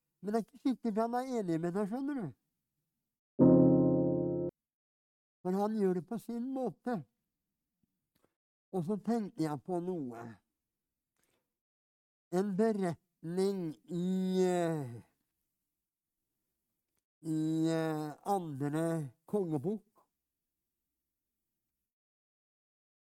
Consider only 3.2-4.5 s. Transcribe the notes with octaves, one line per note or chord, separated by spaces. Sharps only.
F2 C#3 F3 C4 D#4